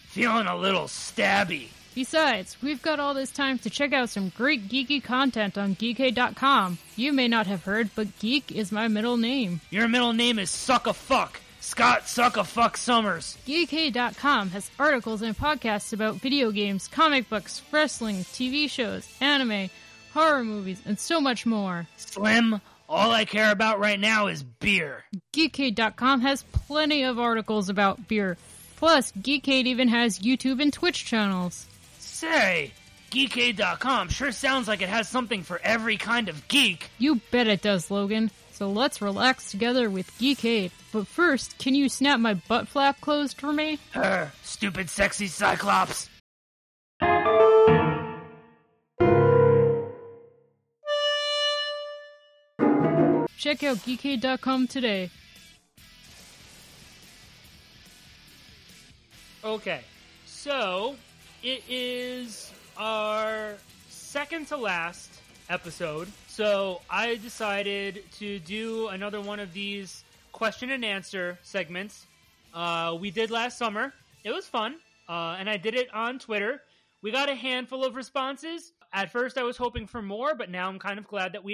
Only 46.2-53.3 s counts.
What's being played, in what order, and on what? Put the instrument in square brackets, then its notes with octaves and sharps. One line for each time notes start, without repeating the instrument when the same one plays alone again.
[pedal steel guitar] D#4 F4 G#4
[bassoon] A3 [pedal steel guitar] D6
[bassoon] A4
[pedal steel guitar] D#3 E3 A#3
[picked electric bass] G#2 C#3 G#3 [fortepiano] F4 [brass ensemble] A#4 [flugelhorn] B4
[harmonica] D5
[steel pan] A3 A#3 C4 D4 F#4 G#4
D#3 G#3 D#4 E4
B3 D4 D#4 F4
A#4